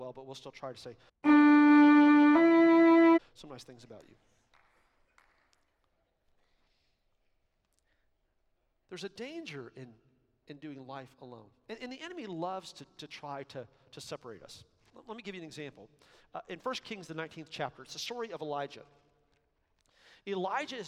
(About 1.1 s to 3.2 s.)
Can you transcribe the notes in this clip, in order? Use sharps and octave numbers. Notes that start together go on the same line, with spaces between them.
D4
E4